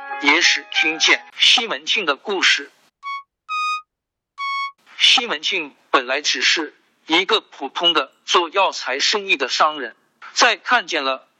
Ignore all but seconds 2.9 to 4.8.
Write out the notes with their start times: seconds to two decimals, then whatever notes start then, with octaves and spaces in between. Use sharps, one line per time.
3.04 C#6
3.50 D#6
4.39 C#6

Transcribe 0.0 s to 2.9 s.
《野史听见》西门庆的故事。